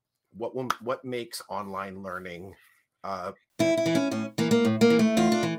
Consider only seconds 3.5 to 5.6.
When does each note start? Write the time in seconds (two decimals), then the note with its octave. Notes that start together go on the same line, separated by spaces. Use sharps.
3.59 E2 E4
3.77 E4
3.86 E3
3.95 C#4
4.11 A2 C#4
4.38 E3 A#3
4.51 A#3
4.65 A2
4.81 A#3
4.90 E3
4.99 A3
5.17 E2 F4
5.32 D4
5.43 E3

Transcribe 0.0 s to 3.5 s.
what will what makes online learning uh,